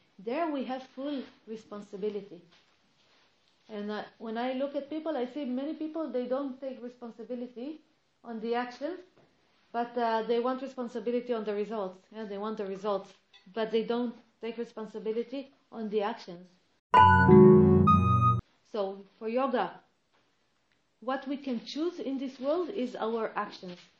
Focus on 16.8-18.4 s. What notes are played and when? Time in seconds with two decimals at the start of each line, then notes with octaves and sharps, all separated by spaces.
16.94 F#2 C3 A5 B5 F#6
17.28 D#3 G#3 F#4
17.87 F#2 A#2 D#6